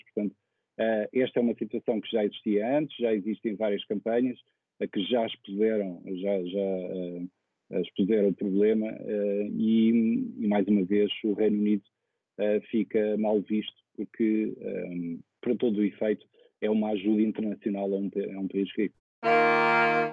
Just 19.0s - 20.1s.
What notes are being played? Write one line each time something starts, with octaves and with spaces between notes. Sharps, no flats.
D#3 A#3 F4